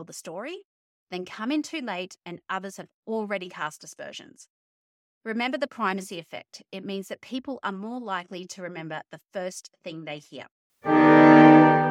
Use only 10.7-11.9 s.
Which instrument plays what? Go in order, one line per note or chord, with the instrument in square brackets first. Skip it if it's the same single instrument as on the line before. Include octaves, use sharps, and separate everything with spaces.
[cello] D#3 D5 [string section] B3 [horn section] D#4 A4 [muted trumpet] G4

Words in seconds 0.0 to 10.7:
the story than come in too late and others have already cast aspersions. Remember the primacy effect. It means that people are more likely to remember the first thing they hear.